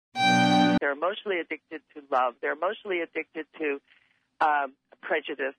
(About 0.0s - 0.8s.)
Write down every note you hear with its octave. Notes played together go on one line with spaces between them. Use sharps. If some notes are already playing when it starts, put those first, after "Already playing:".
B2 F#3 B3 D4 G5